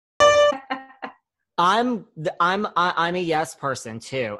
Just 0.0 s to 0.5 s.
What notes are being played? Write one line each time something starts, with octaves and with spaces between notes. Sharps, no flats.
D5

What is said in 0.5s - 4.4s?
I'm I'm I'm a yes person too.